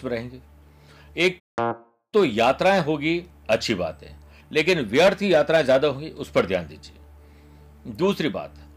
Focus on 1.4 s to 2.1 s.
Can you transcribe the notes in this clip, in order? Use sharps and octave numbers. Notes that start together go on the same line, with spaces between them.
A#2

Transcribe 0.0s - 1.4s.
में रहेंगे। एक